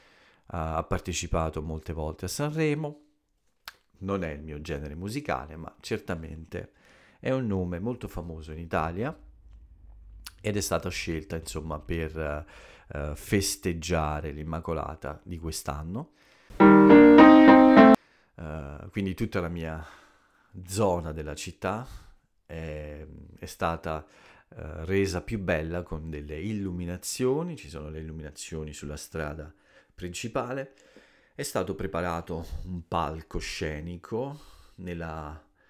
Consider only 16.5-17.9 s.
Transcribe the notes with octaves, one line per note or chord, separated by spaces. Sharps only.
D#3 G3
A#3 D4
C4 D#4
C4 D#4
A3 C4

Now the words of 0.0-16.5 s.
ha partecipato molte volte a Sanremo, non è il mio genere musicale, ma certamente è un nome molto famoso in Italia ed è stata scelta insomma per uh, festeggiare l'Immacolata di quest'anno.